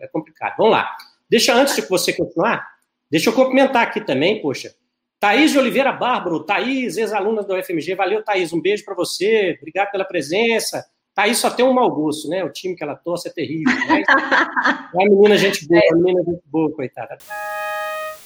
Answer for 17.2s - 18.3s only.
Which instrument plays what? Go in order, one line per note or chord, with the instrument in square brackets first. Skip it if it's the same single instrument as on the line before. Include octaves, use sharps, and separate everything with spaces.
[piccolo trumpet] D#5 [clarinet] G#5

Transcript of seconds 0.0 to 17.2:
É complicado. Vamos lá. Deixa, antes de você continuar, deixa eu cumprimentar aqui também, poxa. Thaís de Oliveira Bárbaro, Thaís, ex-aluna do UFMG. Valeu, Thaís. Um beijo para você. Obrigado pela presença. Thaís só tem um mau gosto, né? O time que ela torce é terrível. Mas é uma menina gente boa, menina gente boa, coitada.